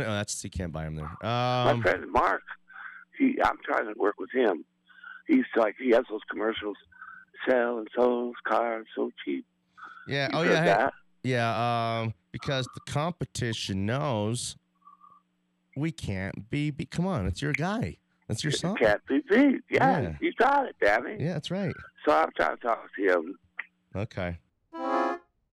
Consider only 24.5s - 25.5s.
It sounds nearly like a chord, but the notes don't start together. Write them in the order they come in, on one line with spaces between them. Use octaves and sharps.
E4 C4 C#4 G#4 F4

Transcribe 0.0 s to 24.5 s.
Oh, that's you can't buy them there. My Um, friend Mark, he I'm trying to work with him. He's like he has those commercials, selling those cars so cheap. yeah. You Oh yeah. Hey, yeah. Um, because the competition knows we can't be. be come on, it's your guy. That's your song. Can't be beat. Yeah, Yeah. you got it, Danny. Yeah, that's right. So I'm trying to talk to him. Okay.